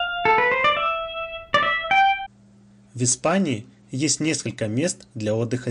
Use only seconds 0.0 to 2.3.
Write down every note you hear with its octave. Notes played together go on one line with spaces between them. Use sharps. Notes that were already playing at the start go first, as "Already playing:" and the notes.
Already playing: F5
A4
B4
C5
D5
E5
D5
E5
G5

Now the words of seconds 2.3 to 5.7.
В Испании есть несколько мест для отдыха